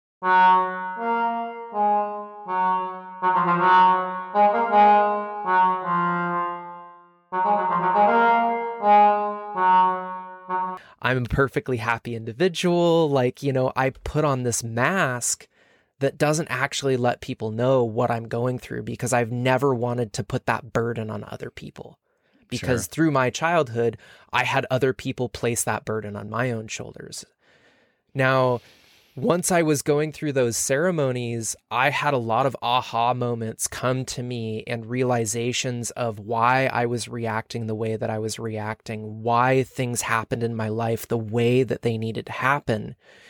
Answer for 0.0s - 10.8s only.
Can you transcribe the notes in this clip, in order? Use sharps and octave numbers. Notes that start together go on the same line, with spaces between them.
F#3
A#3
G#3
F#3
F#3
F3
F3
F#3
G#3
A#3
G#3
F#3
F3
F#3
G#3
F#3
F3
F#3
G#3
A#3
G#3
F#3
F#3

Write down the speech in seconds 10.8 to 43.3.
I'm a perfectly happy individual. Like, you know, I put on this mask that doesn't actually let people know what I'm going through because I've never wanted to put that burden on other people. Because Sure. through my childhood, I had other people place that burden on my own shoulders. Now, once I was going through those ceremonies, I had a lot of aha moments come to me and realizations of why I was reacting the way that I was reacting, why things happened in my life the way that they needed to happen.